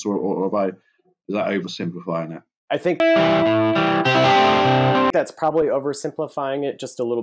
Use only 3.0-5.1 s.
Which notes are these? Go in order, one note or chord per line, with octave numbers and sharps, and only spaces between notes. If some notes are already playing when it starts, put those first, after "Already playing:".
Already playing: E4
E3 G3
A2
E3 G3
C3 G4
E4
D4 G4
A3 C4
C3
C4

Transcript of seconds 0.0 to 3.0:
or, or, I, is that oversimplifying it? I think